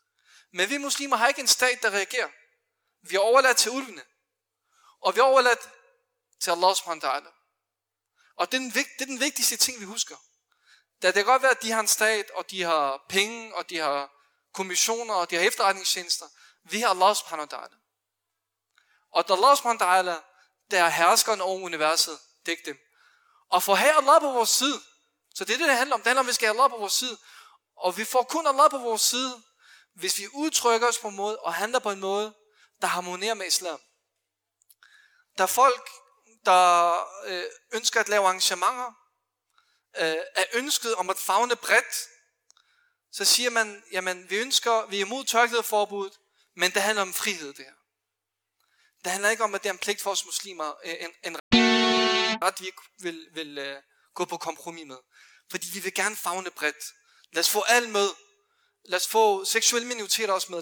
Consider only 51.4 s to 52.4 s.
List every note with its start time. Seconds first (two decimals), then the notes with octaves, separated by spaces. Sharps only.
51.53 A3 A#3 F#4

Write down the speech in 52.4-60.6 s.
ret vi ikke vil, vil øh, gå på kompromis med. Fordi vi vil gerne fagne bredt. Lad os få alt med. Lad os få seksuelle minoriteter også med.